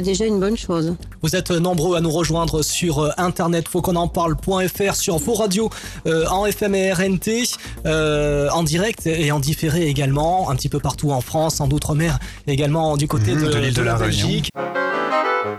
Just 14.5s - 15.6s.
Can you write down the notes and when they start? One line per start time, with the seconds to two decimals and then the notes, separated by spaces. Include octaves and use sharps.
14.56 G#2 C#3 F3
14.73 F3 F#3 C#4 C5
14.91 E3 A3 B3 C#4 D4 G4
15.10 C4 D#4
15.22 C#4 F4 G4 A4 B4
15.43 G#2